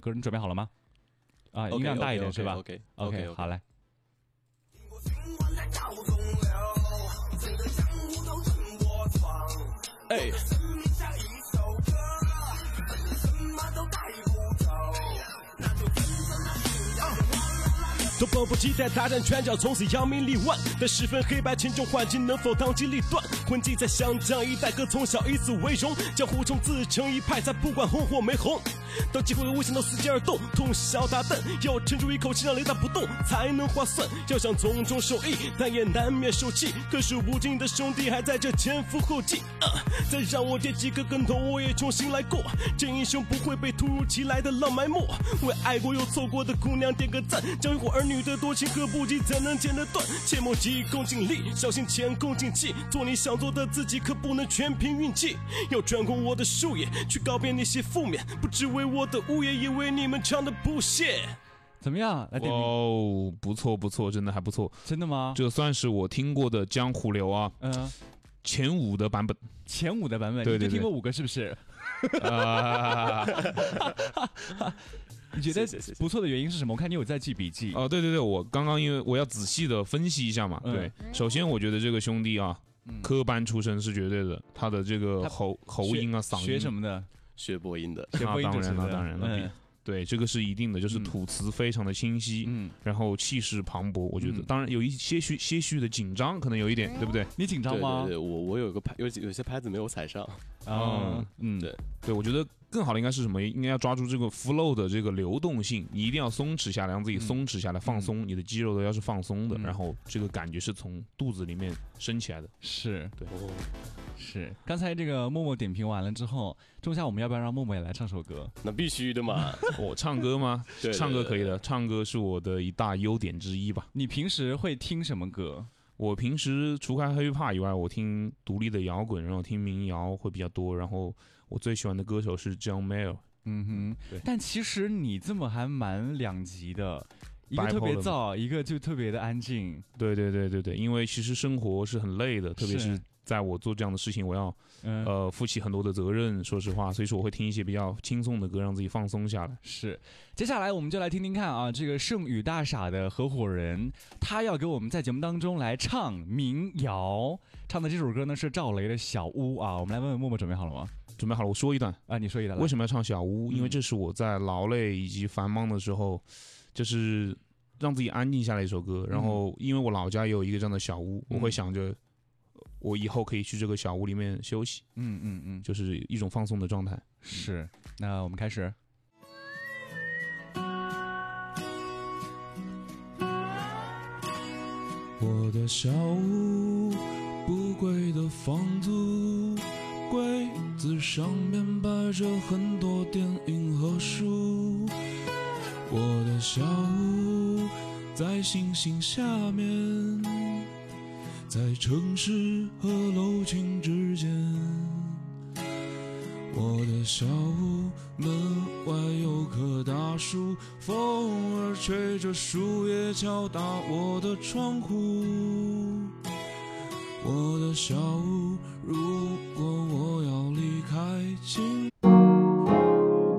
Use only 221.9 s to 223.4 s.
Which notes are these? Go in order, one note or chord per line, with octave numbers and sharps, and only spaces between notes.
D#3 F#3 A#3
C#3 F3 G#3 C4 D#4